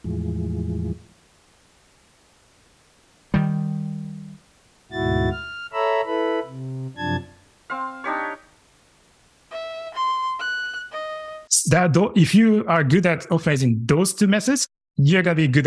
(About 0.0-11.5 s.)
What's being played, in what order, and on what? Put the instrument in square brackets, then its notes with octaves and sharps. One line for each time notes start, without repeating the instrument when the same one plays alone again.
[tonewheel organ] E2 A2 E3 F3 G#3
[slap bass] D#3 G3
[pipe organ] D2 G#2 B2 E4 F#4 A6
F6
A4 C#5 E5 A#5 B5 E6
E4 A4 B4 B5
C3
F#2 C3 F3 D4 A5 G#6
[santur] C4 F5
D4 D#4 G4 C#5
[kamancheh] E5
C6
F#6
D#5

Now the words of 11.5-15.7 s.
that, if you are good at optimizing those two methods, you're going to be good